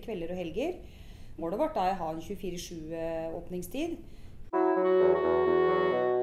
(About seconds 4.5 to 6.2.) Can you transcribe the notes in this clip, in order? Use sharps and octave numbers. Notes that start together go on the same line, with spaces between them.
F#3 E4
F#3
F#4
E2
F#4
E2
E2
F#3
B2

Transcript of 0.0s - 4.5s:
kvelder og helger. Målet vårt er å ha en 24-7-åpningstid.